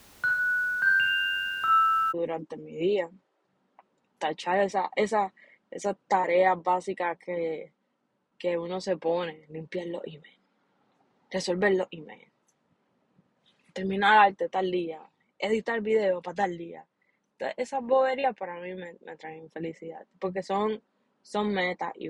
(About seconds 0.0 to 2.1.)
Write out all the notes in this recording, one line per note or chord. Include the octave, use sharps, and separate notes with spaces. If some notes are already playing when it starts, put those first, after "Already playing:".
F#6
G6
F7
E6